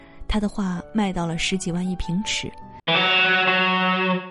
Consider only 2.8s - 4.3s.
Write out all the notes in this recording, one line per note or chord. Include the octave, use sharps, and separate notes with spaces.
E3
F#3
F#3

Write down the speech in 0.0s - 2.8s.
他的画卖到了十几万一平尺，